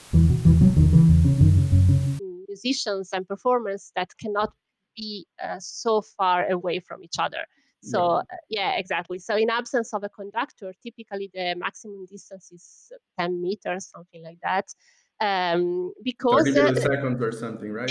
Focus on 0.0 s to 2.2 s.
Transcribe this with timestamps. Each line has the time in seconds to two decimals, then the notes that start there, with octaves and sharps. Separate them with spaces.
0.13 E2 E3
0.29 B2
0.45 E2 E3
0.61 B2 F#3
0.76 E2 D#3
0.92 C#3 E3
1.09 E2
1.24 C#3
1.40 F#2 D#3
1.57 C#3
1.72 F#2
1.89 C#3